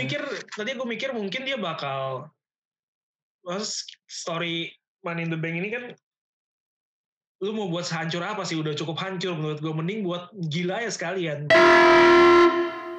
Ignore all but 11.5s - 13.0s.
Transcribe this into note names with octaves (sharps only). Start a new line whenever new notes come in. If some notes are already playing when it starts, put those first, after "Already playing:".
F4 E5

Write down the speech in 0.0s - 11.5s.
mikir, tadi gue mikir mungkin dia bakal Mas story Money in the Bank ini kan lu mau buat sehancur apa sih? Udah cukup hancur menurut gue mending buat gila ya sekalian.